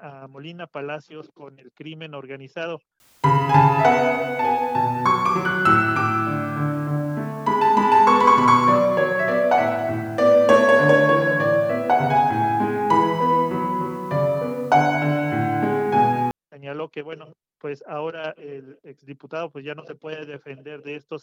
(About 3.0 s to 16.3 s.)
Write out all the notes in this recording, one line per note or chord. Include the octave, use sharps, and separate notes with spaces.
C#3 B5
G#5
C#3 A5
E5
B3 F#5
B3
A5
B3 G#5
B2 A5
F#3 C#6
D6
F#3
F#6
A2 E6
A2 D6
D3
D3
D3
A3
G#3 B5
A5
G#3 B5
A5
B3 C#6
B5
C#6
B2 B5
C#6
F#3 D5
F#3 C#5
E5
B3 D5
F#5
A2 E5
A2
B3 D5
A3 C#5
C#5
D3
C#5
E3 C#5
A2 D5
B3 E5
F#5
C#3
G#5
A2
G#3
E3 B5
B3
F#3
F#3
C#3 D5
B3
D3 F#5
D3
A2
G#3
B2 G#5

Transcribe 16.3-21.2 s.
Señaló que, bueno, pues ahora el exdiputado pues ya no se puede defender de estos